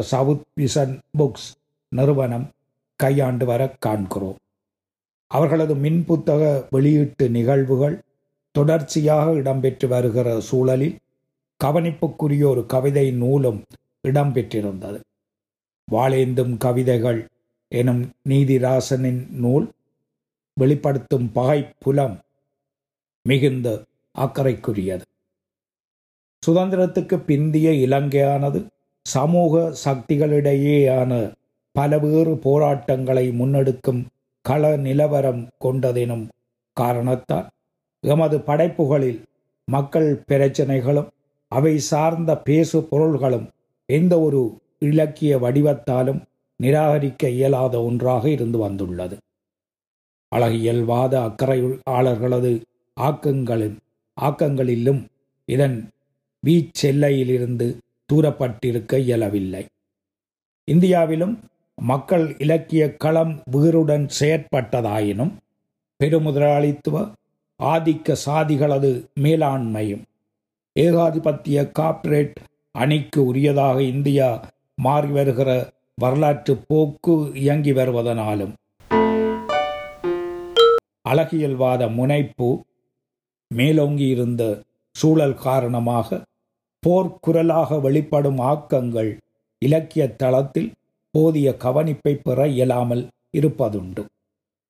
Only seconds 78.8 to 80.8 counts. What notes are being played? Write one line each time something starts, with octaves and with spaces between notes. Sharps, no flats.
F2 A3
D5 F#5
F3
A#4 E6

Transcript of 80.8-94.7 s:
அழகியல்வாத முனைப்பு மேலோங்கியிருந்த சூழல் காரணமாக போர்க்குரலாக வெளிப்படும் ஆக்கங்கள் இலக்கிய தளத்தில் போதிய கவனிப்பை பெற இயலாமல் இருப்பதுண்டு.